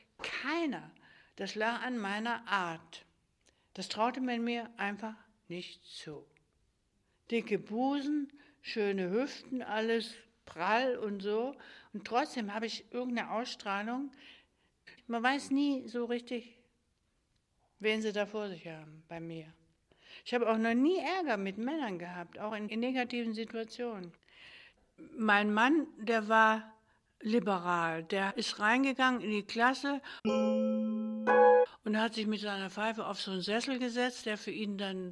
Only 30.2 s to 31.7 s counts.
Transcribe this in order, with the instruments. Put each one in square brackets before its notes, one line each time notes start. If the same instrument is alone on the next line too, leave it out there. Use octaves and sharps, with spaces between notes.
[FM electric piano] A3 G#4 C5
[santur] B4 C#5 G#5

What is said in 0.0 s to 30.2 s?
Keiner. Das lag an meiner Art. Das traute man mir einfach nicht zu. Dicke Busen, schöne Hüften, alles prall und so. Und trotzdem habe ich irgendeine Ausstrahlung. Man weiß nie so richtig, wen sie da vor sich haben bei mir. Ich habe auch noch nie Ärger mit Männern gehabt, auch in, in negativen Situationen. Mein Mann, der war liberal. Der ist reingegangen in die Klasse